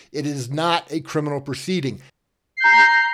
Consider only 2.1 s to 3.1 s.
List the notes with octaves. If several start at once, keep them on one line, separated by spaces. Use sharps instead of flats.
A#5 G6 C7